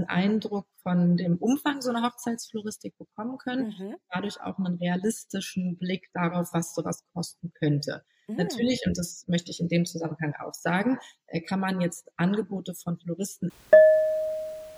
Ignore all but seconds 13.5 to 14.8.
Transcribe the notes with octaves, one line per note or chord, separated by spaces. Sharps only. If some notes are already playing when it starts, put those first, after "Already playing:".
D#5